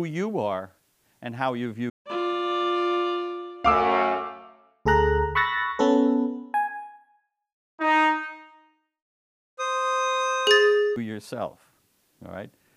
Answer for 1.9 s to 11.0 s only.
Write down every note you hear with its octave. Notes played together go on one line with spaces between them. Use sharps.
F4 D5
F#2 A3 F5 D6 E6
D2 G#4 A4 A#5 F#6
B5 C#6 E6 F#6 A6 A#6
B3 C#4 A4 B4
G#5
D#4
C5 D#6
G#4 A6